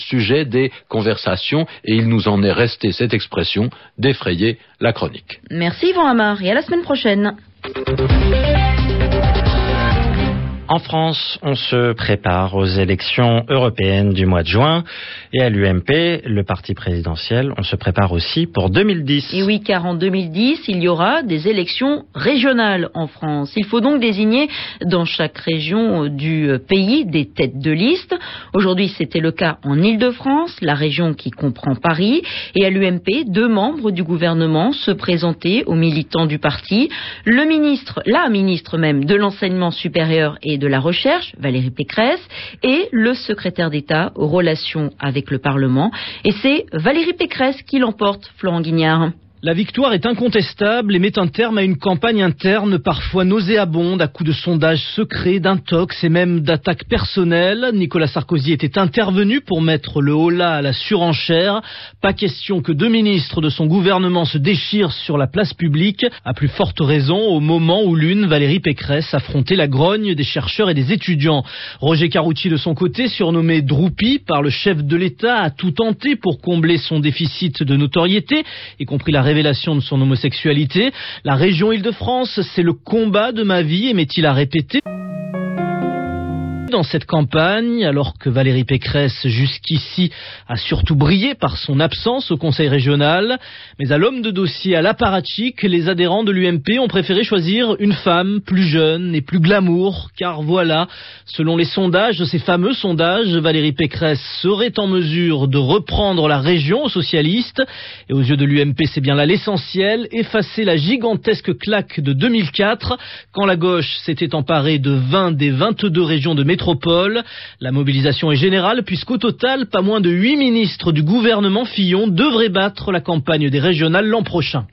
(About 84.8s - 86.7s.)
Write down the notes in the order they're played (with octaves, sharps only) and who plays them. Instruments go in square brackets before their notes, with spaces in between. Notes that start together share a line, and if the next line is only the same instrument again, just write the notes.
[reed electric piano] F#3 [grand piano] D#5
[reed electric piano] D#3
[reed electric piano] F#3 [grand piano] C#5
[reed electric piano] D#3 [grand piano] F4
[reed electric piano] C4 [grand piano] F4
[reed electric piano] F2
D#3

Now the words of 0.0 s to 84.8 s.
sujet des conversations et il nous en est resté cette expression d'effrayer la chronique. Merci Yvan Amar et à la semaine prochaine. En France, on se prépare aux élections européennes du mois de juin et à l'UMP, le parti présidentiel, on se prépare aussi pour 2010. Et oui, car en 2010, il y aura des élections régionales en France. Il faut donc désigner dans chaque région du pays des têtes de liste. Aujourd'hui, c'était le cas en Île-de-France, la région qui comprend Paris, et à l'UMP, deux membres du gouvernement se présentaient aux militants du parti. Le ministre, la ministre même de l'enseignement supérieur et de la Recherche, Valérie Pécresse, et le secrétaire d'État aux relations avec le Parlement. Et c'est Valérie Pécresse qui l'emporte, Florent Guignard. La victoire est incontestable et met un terme à une campagne interne parfois nauséabonde à coups de sondages secrets, d'intox et même d'attaques personnelles. Nicolas Sarkozy était intervenu pour mettre le holà à la surenchère. Pas question que deux ministres de son gouvernement se déchirent sur la place publique, à plus forte raison au moment où l'une, Valérie Pécresse, affrontait la grogne des chercheurs et des étudiants. Roger Carucci, de son côté, surnommé Droupi par le chef de l'État, a tout tenté pour combler son déficit de notoriété, y compris la révélation de son homosexualité. La région Île-de-France, c'est le combat de ma vie, aimait-il à répéter